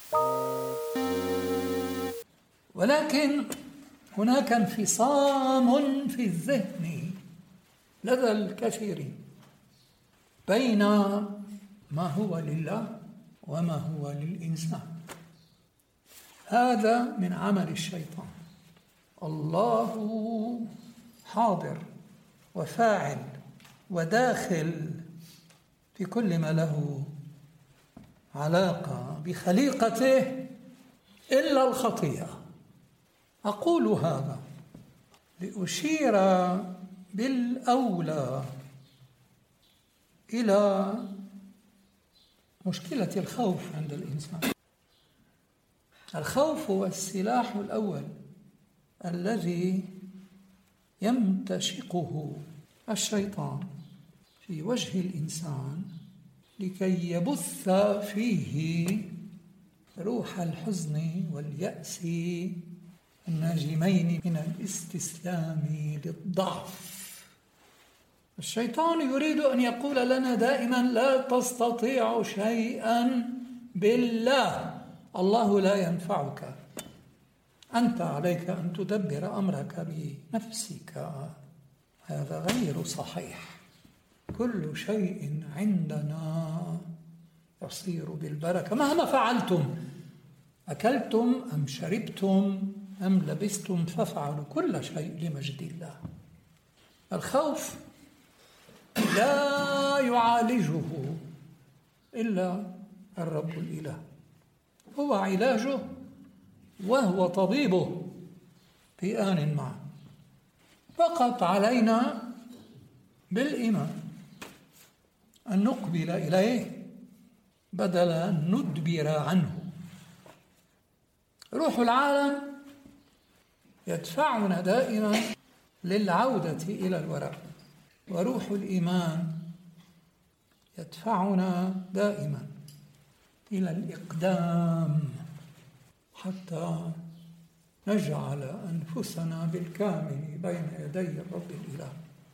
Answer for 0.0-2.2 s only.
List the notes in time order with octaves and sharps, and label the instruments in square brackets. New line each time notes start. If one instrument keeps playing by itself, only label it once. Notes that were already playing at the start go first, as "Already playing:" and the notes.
[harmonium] C3 [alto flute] A#4 [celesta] D#5 A#5 D#6
[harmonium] F#2 [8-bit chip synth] C4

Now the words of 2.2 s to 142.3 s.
ولكن هناك انفصام في الذهن لدى الكثيرين بين ما هو لله وما هو للإنسان. هذا من عمل الشيطان. الله حاضر وفاعل وداخل في كل ما له علاقة بخليقته إلا الخطيئة. أقول هذا لأشير بالأولى إلى مشكلة الخوف عند الإنسان. الخوف هو السلاح الأول الذي يمتشقه الشيطان في وجه الإنسان لكي يبث فيه روح الحزن واليأس الناجمين من الاستسلام للضعف. الشيطان يريد أن يقول لنا دائما لا تستطيع شيئا بالله. الله لا ينفعك. أنت عليك أن تدبر أمرك بنفسك. هذا غير صحيح. كل شيء عندنا يصير بالبركة. مهما فعلتم أكلتم أم شربتم أم لبستم فافعلوا كل شيء لمجد الله. الخوف لا يعالجه إلا الرب الإله. هو علاجه وهو طبيبه في آن معه فقط علينا بالإيمان أن نقبل إليه بدل أن ندبر عنه. روح العالم يدفعنا دائما للعودة إلى الوراء وروح الإيمان يدفعنا دائما إلى الإقدام حتى نجعل أنفسنا بالكامل بين يدي الرب الإله.